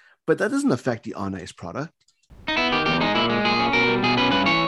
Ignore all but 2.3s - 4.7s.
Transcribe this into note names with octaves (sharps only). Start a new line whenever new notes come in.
D#4
B3 E4
D#3 G4
E2 G4
G#3 D#4
A#2 E4
G#3
A#2 G#4
C#4
B2 A#4
G3
B2 G#4
C#4 B4
G2 B4
E3 C#5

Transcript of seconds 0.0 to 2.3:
But that doesn't affect the on ice product.